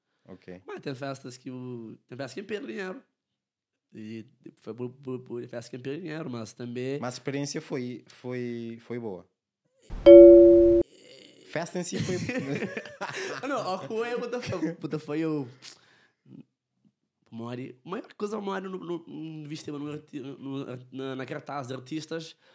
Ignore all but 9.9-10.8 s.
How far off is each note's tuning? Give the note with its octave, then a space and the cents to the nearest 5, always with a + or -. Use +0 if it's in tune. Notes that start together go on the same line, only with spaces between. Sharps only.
F4 -25 C#5 +40